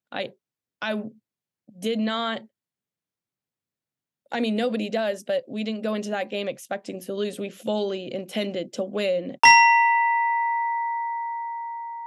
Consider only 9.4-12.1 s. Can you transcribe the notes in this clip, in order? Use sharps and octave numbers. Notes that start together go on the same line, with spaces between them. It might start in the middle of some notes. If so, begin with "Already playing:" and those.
A#5 B6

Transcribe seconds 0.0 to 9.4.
I I did not I mean, nobody does, but we didn't go into that game expecting to lose. We fully intended to win.